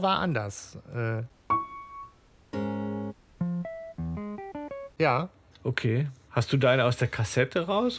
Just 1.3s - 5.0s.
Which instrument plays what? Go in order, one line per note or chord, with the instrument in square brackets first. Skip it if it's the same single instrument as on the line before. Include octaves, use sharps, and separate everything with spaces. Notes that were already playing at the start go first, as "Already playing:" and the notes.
[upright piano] C#6
[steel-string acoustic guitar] G#2 G#3 C#4 A#4
[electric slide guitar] F3
E5
E2
G#3
G4
D4
C#5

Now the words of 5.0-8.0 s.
ja. Okay. Hast du deine aus der Kassette raus?